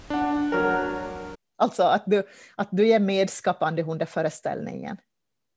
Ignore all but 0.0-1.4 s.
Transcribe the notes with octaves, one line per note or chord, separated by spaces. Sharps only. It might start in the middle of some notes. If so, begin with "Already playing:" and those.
D4 F#5
F#3 A#4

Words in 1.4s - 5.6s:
Alltså att du, att du är medskapande under föreställningen.